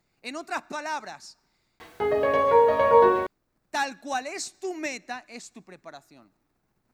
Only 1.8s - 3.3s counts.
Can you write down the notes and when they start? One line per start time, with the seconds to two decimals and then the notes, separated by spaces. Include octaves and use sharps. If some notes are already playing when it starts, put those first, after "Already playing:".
2.00 G#4
2.12 D#5
2.23 C#5
2.34 C#5
2.51 A#4
2.68 D#5
2.79 C#5
2.91 A#4
3.02 F#4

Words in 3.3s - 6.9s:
tal cual es tu meta, es tu preparación.